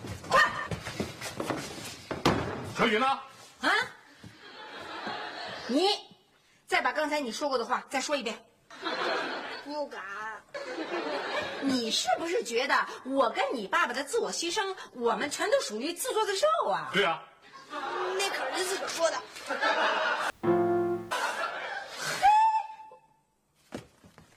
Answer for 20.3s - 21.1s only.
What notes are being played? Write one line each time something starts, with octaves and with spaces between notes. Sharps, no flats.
A2 F3 F4